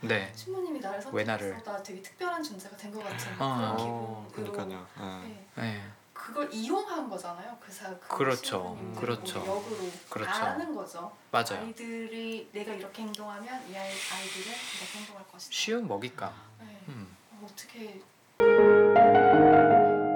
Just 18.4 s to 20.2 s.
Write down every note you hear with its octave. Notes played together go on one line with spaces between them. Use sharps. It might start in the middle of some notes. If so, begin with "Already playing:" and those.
Already playing: G#3 A#4
G#3
G#3 F5
F#5
D#3 F#5
F5
G#3 F5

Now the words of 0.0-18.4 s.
네. 신부님이 나를? 선택했어. 나 되게 특별한 존재가 된 것 같은 어. 그런 어, 기분으로. 그러니까요. 네. 네. 네. 그걸 이용한 거잖아요. 그 사, 그 그렇죠. 그렇죠. 역으로 그렇죠. 아는 거죠. 맞아요. 아이들이 내가 이렇게 행동하면 이 아이 아이들은 이렇게 행동할 것이다. 쉬운 먹잇감. 네. 음. 어, 어떻게